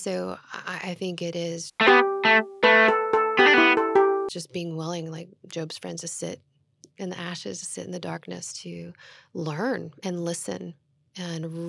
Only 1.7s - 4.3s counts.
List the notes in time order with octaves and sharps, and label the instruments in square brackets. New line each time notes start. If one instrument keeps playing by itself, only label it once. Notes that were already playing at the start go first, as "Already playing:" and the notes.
[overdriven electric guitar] A3
[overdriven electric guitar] B3 [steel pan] G4
[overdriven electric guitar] A3
[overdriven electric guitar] A3 [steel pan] B4
[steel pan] A4
A4
[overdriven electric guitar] B3 [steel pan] G4
[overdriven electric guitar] D4
[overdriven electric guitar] B3 [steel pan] E4
[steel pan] A4
G4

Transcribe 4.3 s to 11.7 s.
just being willing like Job's friends to sit in the ashes to sit in the darkness to learn and listen and